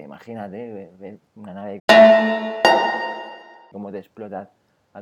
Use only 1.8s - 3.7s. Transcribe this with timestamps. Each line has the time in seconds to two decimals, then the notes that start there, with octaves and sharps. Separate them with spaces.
1.89 A3 A#5
2.65 A#5